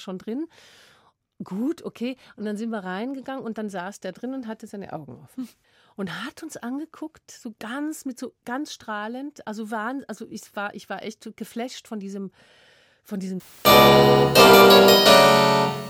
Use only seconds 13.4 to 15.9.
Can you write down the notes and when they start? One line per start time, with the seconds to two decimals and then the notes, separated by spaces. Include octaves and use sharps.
13.65 C#2 B2 G#3 D5
14.36 C2 B2 G3 A#3 C5
14.54 D5
14.70 C#5
14.88 D#5
15.06 C#3 F#3 A3 D4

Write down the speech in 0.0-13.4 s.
schon drin. Gut, okay. Und dann sind wir reingegangen und dann saß der drin und hatte seine Augen offen. Und hat uns angeguckt, so ganz, mit so ganz strahlend. Also waren, also ich war, ich war echt geflasht von diesem, von diesem